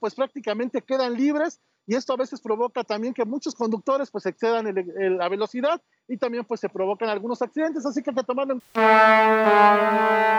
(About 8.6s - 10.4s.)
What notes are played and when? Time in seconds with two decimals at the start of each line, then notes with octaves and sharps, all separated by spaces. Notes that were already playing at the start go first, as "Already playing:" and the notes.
8.77 A3
9.45 G#3
9.79 A3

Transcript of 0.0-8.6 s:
pues prácticamente quedan libres y esto a veces provoca también que muchos conductores pues excedan la velocidad y también pues se provocan algunos accidentes, así que hay que tomarlo en